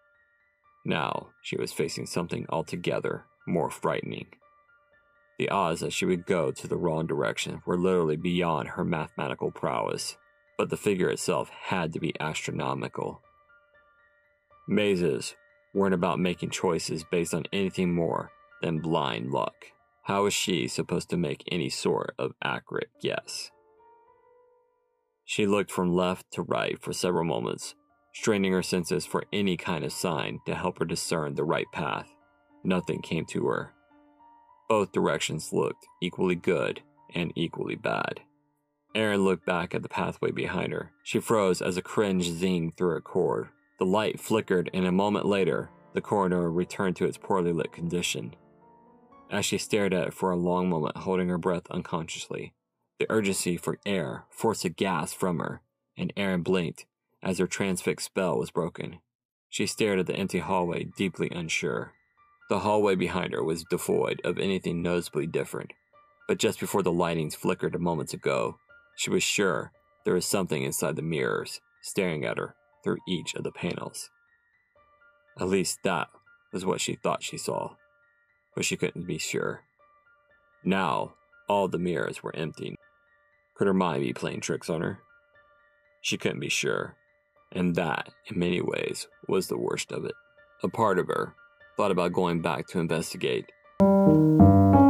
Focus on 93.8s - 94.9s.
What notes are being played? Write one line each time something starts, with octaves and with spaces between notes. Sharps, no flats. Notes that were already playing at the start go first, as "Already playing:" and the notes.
Already playing: G3
D#3
G2
C#4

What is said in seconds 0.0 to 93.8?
Now she was facing something altogether more frightening. The odds that she would go to the wrong direction were literally beyond her mathematical prowess, but the figure itself had to be astronomical. Mazes weren't about making choices based on anything more than blind luck. How was she supposed to make any sort of accurate guess? She looked from left to right for several moments, straining her senses for any kind of sign to help her discern the right path. Nothing came to her. Both directions looked equally good and equally bad. Erin looked back at the pathway behind her. She froze as a cringe zinged through her cord. The light flickered, and a moment later, the corridor returned to its poorly lit condition. As she stared at it for a long moment, holding her breath unconsciously, the urgency for air forced a gasp from her, and Erin blinked as her transfixed spell was broken. She stared at the empty hallway, deeply unsure. The hallway behind her was devoid of anything noticeably different, but just before the lightings flickered a moment ago, she was sure there was something inside the mirrors staring at her through each of the panels. At least that was what she thought she saw, but she couldn't be sure. Now, all the mirrors were empty. Could her mind be playing tricks on her? She couldn't be sure, and that, in many ways, was the worst of it. A part of her thought about going back to investigate,